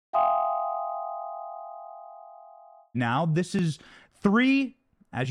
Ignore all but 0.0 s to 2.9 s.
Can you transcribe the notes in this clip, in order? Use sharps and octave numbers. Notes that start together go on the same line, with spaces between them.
E5 F5 G5 G#5 C6 D#6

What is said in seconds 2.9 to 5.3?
now. This is three, as